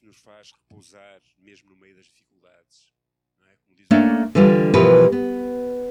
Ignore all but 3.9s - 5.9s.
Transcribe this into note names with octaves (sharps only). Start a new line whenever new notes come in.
A3 A#3 C#4 D4 C#5 D5
D3 E3 G3 F4
B2 E3 F3 G4 A#4 B4
B3